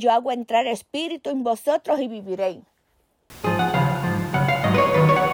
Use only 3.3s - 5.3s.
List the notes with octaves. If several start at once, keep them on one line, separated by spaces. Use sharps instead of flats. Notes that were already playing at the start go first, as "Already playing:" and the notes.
G#2 F3 G#4
F#5
D#2 C#3 F3 F5
G#2 F3
F#2 C#3 F#5
F5
G#2 F#3 D#5
B4
C#5
D#2 D#3 F#3 B4
C#5
F#5